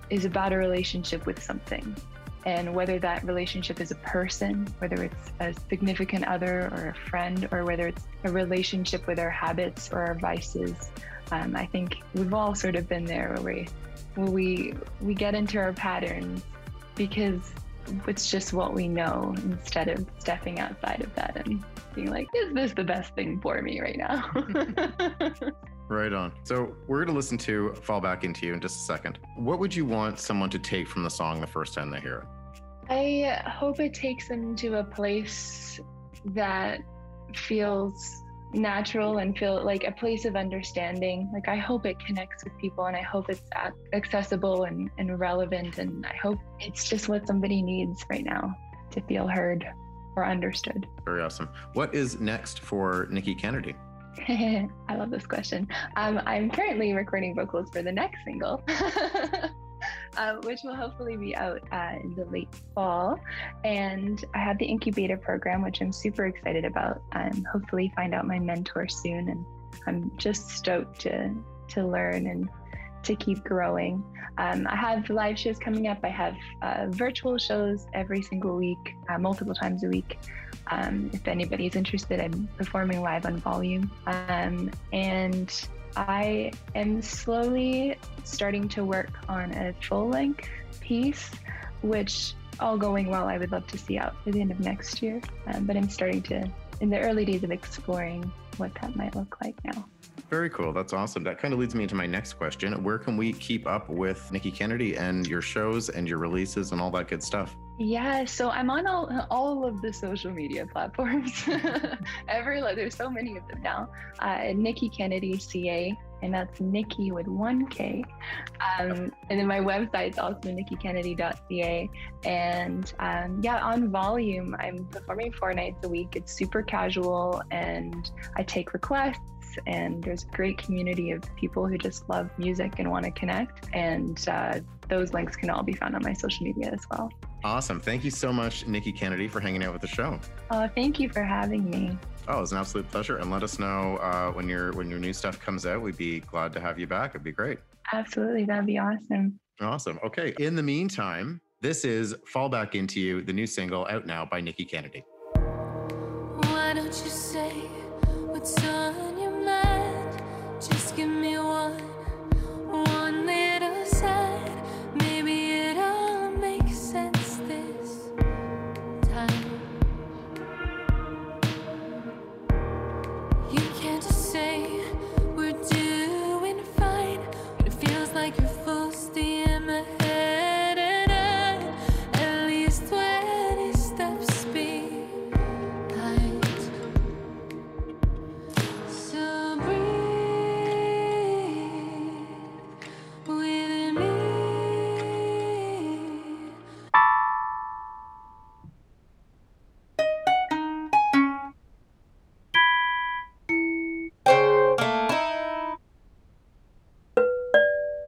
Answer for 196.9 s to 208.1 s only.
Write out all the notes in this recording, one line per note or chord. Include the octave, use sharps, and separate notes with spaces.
A5 B5 C#6 D6 E6 A6
D#5
F#5
D#4
G#5
C#4
B5 G#6 B6 D7 G7
E4 C#7
C#3 C5 G5
A3 A#3
D#4 E4
B4
D5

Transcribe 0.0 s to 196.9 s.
is about a relationship with something. And whether that relationship is a person, whether it's a significant other or a friend, or whether it's a relationship with our habits or our vices, um, I think we've all sort of been there where we we we get into our patterns because it's just what we know instead of stepping outside of that and being like, is this the best thing for me right now? right on. So we're going to listen to Fall Back Into You in just a second. What would you want someone to take from the song the first time they hear it? I hope it takes them to a place that feels natural and feel like a place of understanding. Like I hope it connects with people and I hope it's accessible and, and relevant. And I hope it's just what somebody needs right now to feel heard or understood. Very awesome. What is next for Nikki Kennedy? I love this question. Um, I'm currently recording vocals for the next single. uh, which will hopefully be out uh, in the late fall. And I have the incubator program, which I'm super excited about. Um, hopefully, find out my mentor soon, and I'm just stoked to to learn and to keep growing. Um, I have live shows coming up. I have uh, virtual shows every single week, uh, multiple times a week. Um, if anybody's interested, I'm performing live on Volume. Um, and I am slowly starting to work on a full length piece, which all going well, I would love to see out at the end of next year. Um, but I'm starting to, in the early days of exploring what that might look like now. Very cool. That's awesome. That kind of leads me into my next question. Where can we keep up with Nikki Kennedy and your shows and your releases and all that good stuff? Yeah, so I'm on all, all of the social media platforms. Every there's so many of them now. Uh, Nikki Kennedy CA and that's Nikki with one K. Um, and then my website's also nikkikennedy.ca. And um, yeah, on volume, I'm performing four nights a week. It's super casual, and I take requests. And there's a great community of people who just love music and want to connect. And uh, those links can all be found on my social media as well. Awesome. Thank you so much, Nikki Kennedy, for hanging out with the show. Oh, thank you for having me. Oh, it's an absolute pleasure. And let us know uh, when your when your new stuff comes out. We'd be glad to have you back. It'd be great. Absolutely, that'd be awesome. Awesome. Okay. In the meantime, this is "Fall Back Into You," the new single out now by Nikki Kennedy. Why don't you say what's on your mind? Just give me one, one little sign. Maybe it'll